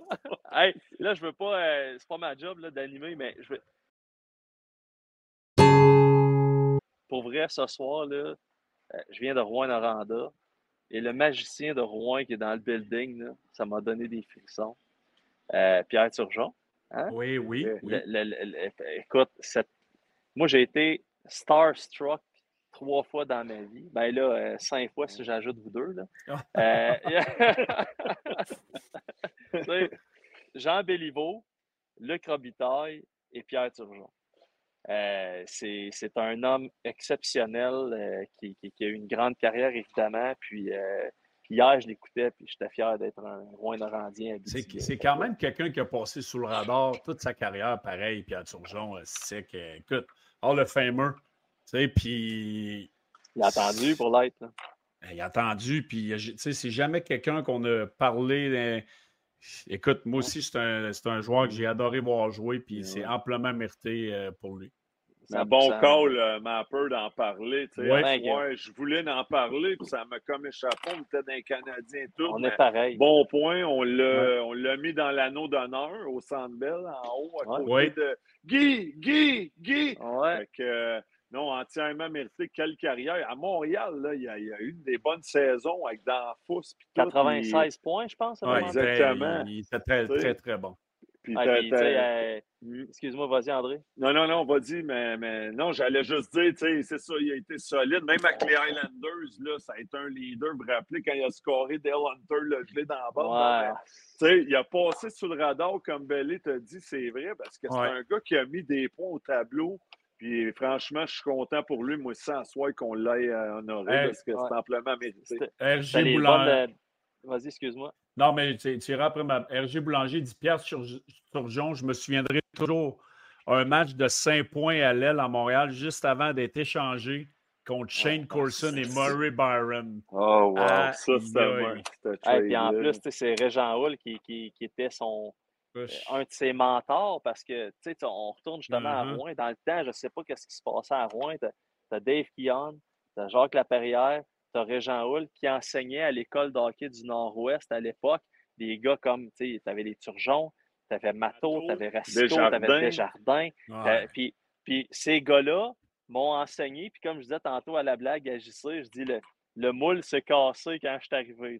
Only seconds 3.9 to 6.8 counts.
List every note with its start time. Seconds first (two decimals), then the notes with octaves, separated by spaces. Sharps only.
5.58 C#3 G#4 A5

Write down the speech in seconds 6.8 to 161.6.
pour vrai, ce soir, là, euh, je viens de Rouen-Noranda. Et le magicien de Rouen qui est dans le building, là, ça m'a donné des frissons. Euh, Pierre Turgeon. Hein? Oui, oui. écoute, moi, j'ai été starstruck trois fois dans ma vie. Ben là, euh, cinq fois si j'ajoute vous deux. Là. Ah. Euh, Jean Béliveau, Luc Robitaille et Pierre Turgeon. Euh, c'est un homme exceptionnel qui, qui, a eu une grande carrière, évidemment. Puis hier, je l'écoutais, puis j'étais fier d'être un roi norandien. C'est quand même quelqu'un qui a passé sous le radar toute sa carrière, pareil, Pierre Turgeon, c'est que, écoute, of Famer, tu sais, puis... Il a attendu pour l'être. Ben, il a attendu, puis, tu sais, c'est jamais quelqu'un qu'on a parlé... Écoute, moi aussi, c'est un, un, joueur que j'ai adoré voir jouer, puis c'est amplement mérité euh, pour lui. C'est un bon call, euh, Mapper, d'en parler. Ouais, je voulais en parler, puis ça m'a comme échappé. On était d'un Canadien tout. On est pareil. Bon point, on l'a mis dans l'anneau d'honneur au Centre Bell, en haut, à côté de Guy, Guy, Guy. Ouais. Euh, non, entièrement mérité. Quelle carrière. À Montréal, là, il, y a, il y a eu des bonnes saisons avec Danfous. 96 points, je pense. Ouais, exactement. Il était très, très, très bon. Euh, hmm. excuse-moi, vas-y, André. Non, non, non, vas-y, mais, mais non, j'allais juste dire, tu sais, c'est ça, il a été solide. Même avec les Highlanders, là, ça a été un leader. Vous vous rappelez quand il a scoré Dale Hunter, le gelé dans la bande? Tu sais, il a passé sous le radar, comme Belly t'a dit, c'est vrai, parce que c'est un gars qui a mis des points au tableau. Puis franchement, je suis content pour lui, moi, sans soi qu'on l'ait euh, honoré, parce que c'est amplement mérité. RG Boulanger. Vas-y, excuse-moi. Non, mais tu iras après ma. RG Boulanger dit Pierre Surgeon, je me souviendrai toujours un match de 5 points à l'aile à Montréal juste avant d'être échangé contre Shane Corson et Murray Byron. Oh, wow. ça, c'était Et puis en plus, c'est Régent Hull qui, qui, qui était son, euh, un de ses mentors parce que, tu sais, on retourne justement à mm-hmm. Rouen. Dans le temps, je ne sais pas ce qui se passait à Rouen. Tu as, Dave Keon, tu as Jacques Laperrière, tu as Régent Hull qui enseignait à l'école d'hockey du Nord-Ouest à l'époque. Des gars comme, tu sais, avais les Turgeons, tu avais Mato, tu avais Racito, tu avais Desjardins. Puis, puis ces gars-là m'ont enseigné. Puis comme je disais tantôt à la blague à JC, je dis le, le moule s'est cassé quand je suis arrivé.